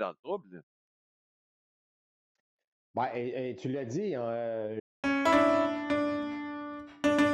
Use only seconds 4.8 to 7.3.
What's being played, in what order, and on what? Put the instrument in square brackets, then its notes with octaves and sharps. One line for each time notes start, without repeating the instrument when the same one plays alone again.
[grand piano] C#4
E4
D4
D4
D4
D4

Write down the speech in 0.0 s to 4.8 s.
dans le trouble. Ouais, et, tu l'as dit, hein, euh,